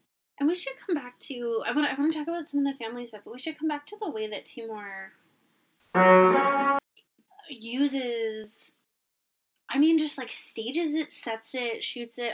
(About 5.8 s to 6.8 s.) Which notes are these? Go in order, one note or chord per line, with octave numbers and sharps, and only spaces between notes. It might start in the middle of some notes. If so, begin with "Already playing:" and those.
F#3
C#4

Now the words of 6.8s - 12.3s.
uses I mean just like stages it, sets it, shoots it.